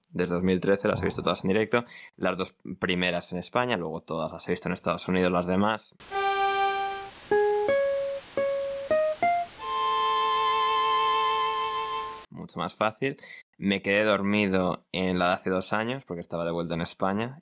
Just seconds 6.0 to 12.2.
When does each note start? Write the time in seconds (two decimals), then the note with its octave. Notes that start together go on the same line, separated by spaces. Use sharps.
6.12 G4 G5
7.31 G#4
7.68 C#5
8.37 C#5
8.91 D#5
9.23 F5
9.64 A4 C6